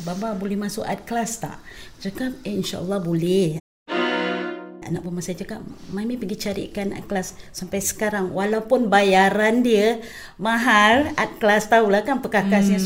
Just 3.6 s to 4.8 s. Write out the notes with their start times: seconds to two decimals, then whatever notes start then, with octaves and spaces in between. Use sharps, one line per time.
3.88 F#3 B3 D#4 F4